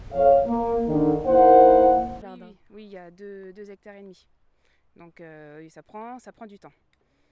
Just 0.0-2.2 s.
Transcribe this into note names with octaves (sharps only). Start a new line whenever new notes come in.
F2 A4 C#5 F5
A#3
D3 D#3
A#3 D#4 E4 A#4 C5 F#5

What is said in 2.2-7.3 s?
jardin. Oui, il y a 2 hectares et demi. Donc euh, ça, prend, ça prend du temps.